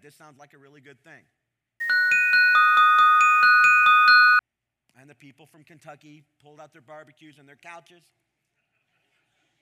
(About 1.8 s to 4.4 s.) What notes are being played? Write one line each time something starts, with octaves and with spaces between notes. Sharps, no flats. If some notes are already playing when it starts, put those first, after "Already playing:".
Already playing: A#6
F#6
D#7
F#6
D#6
D#6
D#6
D#7
F#6
D#7
D#6
F#6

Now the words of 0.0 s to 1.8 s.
This sounds like a really good thing.